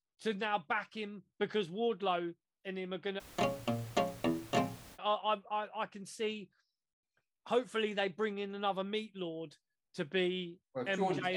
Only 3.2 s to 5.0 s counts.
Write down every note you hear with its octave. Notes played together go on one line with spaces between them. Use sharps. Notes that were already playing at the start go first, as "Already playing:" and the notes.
F3 G#3 C#4
A#2
F3 G#3 C#4
E2
C#3 F3 G#3 C4